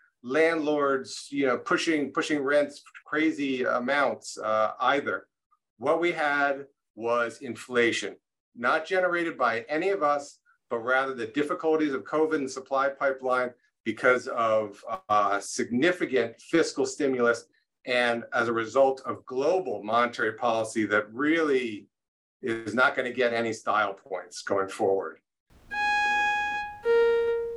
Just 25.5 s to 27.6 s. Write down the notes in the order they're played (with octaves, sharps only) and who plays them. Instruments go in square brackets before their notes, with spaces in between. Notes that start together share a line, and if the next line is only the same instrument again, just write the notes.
[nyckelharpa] G#5
A#4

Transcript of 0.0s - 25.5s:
landlords you know pushing pushing rents crazy amounts uh, either. What we had was inflation not generated by any of us, but rather the difficulties of COVID and supply pipeline because of uh, significant fiscal stimulus and as a result of global monetary policy that really is not going to get any style points going forward.